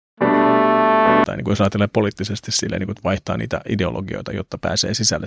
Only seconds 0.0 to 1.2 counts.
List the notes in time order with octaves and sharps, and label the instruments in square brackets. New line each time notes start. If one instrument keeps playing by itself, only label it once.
[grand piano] B2 G3 D4 [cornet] A3
[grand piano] B2 G3 D4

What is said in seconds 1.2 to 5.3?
Tai niin kuin jos ajattelee poliittisesti silleen, niin kuin, vaihtaa niitä ideologioita, jotta pääsee sisälle